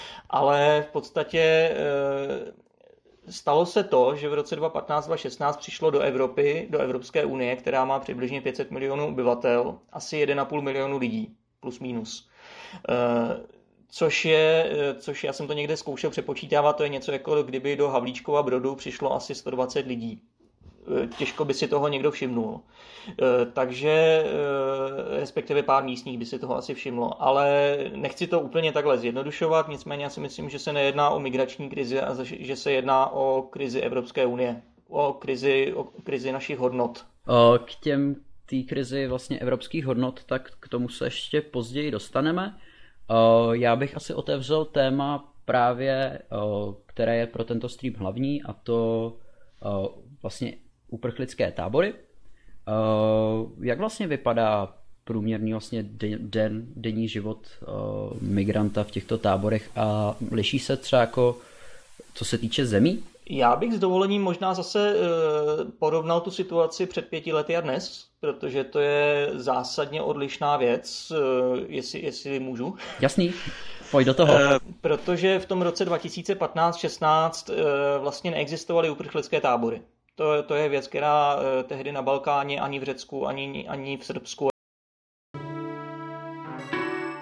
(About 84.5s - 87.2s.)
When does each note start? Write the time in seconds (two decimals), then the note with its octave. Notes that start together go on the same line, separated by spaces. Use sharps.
85.34 D3 E4
86.45 C3 D#3
86.59 C#5 B6
86.73 D4 E4 F#4 E7